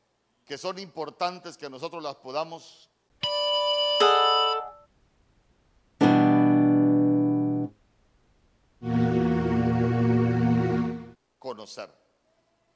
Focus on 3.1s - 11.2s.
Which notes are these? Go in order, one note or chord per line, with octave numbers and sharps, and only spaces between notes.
D5 B5
G#4 A4 D#5 F#5
B2 D3 E3 G3 B3 D4
E2 A#2 A#3 F#4